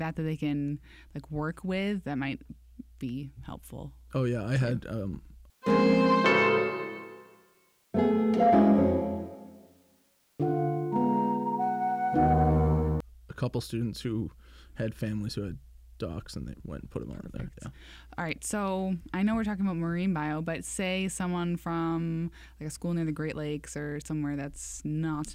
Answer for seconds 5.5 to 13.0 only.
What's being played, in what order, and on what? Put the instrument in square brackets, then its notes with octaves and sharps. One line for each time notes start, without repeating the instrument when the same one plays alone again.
[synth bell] F3 C4 A#4 [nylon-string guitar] G#3 A#3 C#4 [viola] C5
[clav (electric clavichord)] A1 C#3 A4 [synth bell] F#4
[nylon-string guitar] A3 B3 G#4
A4 B4 F5
G#3 C#4 D4 E4 F#4
F2 C#5
[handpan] D3 F4 F#5
[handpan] G#3 B3 [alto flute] A#5
[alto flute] F#5
[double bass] D#2 [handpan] B3 D#4 F#4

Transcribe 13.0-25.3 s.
a couple students who had families who had docks, and they went and put them on there. Yeah. All right, so I know we're talking about marine bio, but say someone from like a school near the Great Lakes or somewhere that's not